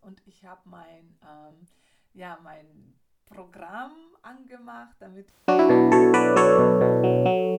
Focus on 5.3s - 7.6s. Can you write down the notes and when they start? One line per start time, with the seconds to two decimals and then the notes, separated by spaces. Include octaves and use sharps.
5.48 F#3 D4 F#4
5.59 E4
5.69 B2 D4
5.92 B2 A4 C#5
6.14 F#3 B4 D5
6.36 F#3 A4 C#5
6.59 B2
6.81 B2
7.04 F#3
7.26 F#3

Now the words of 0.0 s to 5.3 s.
und ich habe mein, ähm, ja, mein Programm angemacht, damit